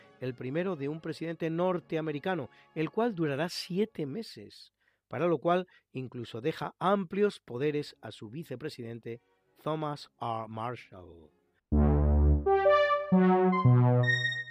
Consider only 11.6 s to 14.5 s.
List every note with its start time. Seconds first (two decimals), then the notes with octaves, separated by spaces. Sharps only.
11.72 D2
12.46 G4
12.65 D5
13.12 F#3
13.52 C6
13.65 B2
14.03 A#6